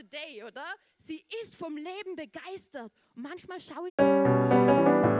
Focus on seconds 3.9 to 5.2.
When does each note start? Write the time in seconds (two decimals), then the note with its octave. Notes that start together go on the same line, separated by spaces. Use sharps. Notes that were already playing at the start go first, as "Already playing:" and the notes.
3.99 G3 C#4
4.25 B2
4.51 G3 B3
4.68 C#4
4.77 E3
4.86 B3 D4
5.03 A2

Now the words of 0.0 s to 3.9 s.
day, oder? Sie ist vom Leben begeistert. Und manchmal schaue